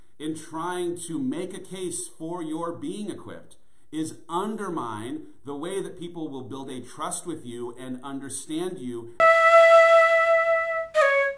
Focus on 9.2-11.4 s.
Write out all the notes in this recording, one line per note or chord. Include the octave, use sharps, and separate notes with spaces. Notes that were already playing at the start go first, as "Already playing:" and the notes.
Already playing: E5
D#5
C#5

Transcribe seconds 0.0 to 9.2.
in trying to make a case for your being equipped is undermine the way that people will build a trust with you and understand you